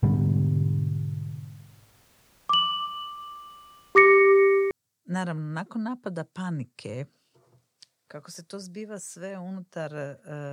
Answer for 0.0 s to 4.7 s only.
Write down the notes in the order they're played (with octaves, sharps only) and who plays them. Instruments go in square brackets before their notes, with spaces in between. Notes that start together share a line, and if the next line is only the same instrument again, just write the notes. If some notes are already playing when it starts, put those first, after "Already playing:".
[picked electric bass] G#2 B2 D3 G3
[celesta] D6 F#7
G4 D6 A#6 C#7